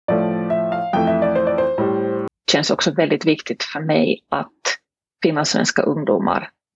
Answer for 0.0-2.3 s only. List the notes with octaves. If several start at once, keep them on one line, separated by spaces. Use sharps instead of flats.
A2 F3 A3 D5
E5
F5
F2 E3 A3 G5
E5
D5
C5
D5
C5
A2 G3